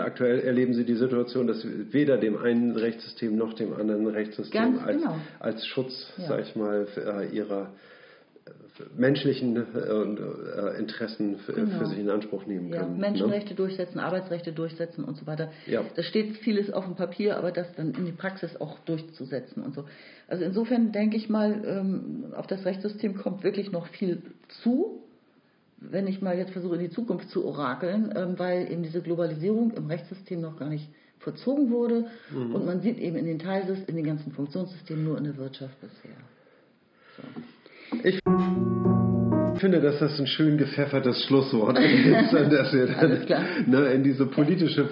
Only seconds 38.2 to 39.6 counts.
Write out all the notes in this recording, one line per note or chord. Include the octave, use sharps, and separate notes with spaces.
F3 F#3 F#4
A#2
A#2 F#3 F#4
A#2
D#4
F3